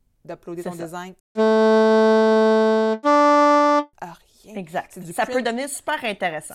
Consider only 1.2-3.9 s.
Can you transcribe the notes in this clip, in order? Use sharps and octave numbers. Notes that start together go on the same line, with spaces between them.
A3
D4